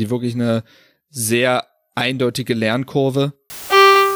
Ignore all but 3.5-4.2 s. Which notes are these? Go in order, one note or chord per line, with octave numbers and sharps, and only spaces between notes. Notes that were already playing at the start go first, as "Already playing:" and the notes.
G4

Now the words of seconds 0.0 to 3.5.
die wirklich eine sehr eindeutige Lernkurve